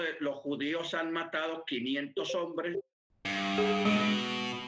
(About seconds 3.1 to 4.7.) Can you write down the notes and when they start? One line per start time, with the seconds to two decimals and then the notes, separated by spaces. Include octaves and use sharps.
3.25 G2
3.58 G#4
3.85 B2 G#3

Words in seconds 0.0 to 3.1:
de los judíos, han matado 500 hombres